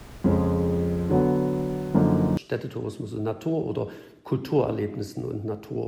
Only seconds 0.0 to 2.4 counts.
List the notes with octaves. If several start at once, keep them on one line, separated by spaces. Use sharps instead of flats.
F2 C#3 F3 G#3
D3 F#3 B3
F#2 D3 F3 A#3 D#4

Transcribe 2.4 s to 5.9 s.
Städtetourismus und Natur oder Kulturerlebnissen und Natur.